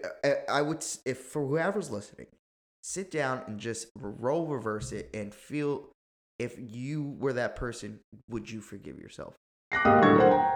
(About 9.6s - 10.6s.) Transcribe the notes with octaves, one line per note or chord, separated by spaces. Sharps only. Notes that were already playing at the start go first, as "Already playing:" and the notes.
D6 F#6 A#6 C7
D#2 G#2 B2 G4 F5 D#6
A2 D3 F#3 A4 C#6 G#6
A#4 C5 F#5
G5 A#5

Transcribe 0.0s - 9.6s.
I- I would, if for whoever's listening, sit down and just roll reverse it and feel if you were that person, would you forgive yourself?